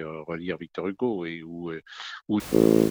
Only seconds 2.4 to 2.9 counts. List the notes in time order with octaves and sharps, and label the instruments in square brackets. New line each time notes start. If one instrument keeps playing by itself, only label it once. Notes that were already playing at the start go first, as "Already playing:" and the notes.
[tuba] A1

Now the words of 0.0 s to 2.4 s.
relire Victor Hugo et ou ou